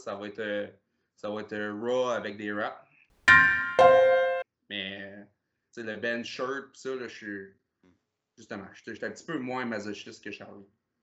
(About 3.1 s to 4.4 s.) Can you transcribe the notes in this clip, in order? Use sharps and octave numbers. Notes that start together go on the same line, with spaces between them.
C6 F6 G6 A6 A#6 D7
C5 F5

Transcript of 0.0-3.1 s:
ça va être, euh, ça va être euh, raw avec des raps.